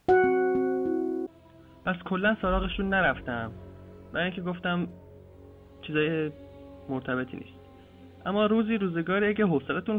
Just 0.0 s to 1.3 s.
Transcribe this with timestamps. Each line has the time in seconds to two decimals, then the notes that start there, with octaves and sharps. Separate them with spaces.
0.09 F#4 F#5
0.24 C4
0.55 C4
0.85 E4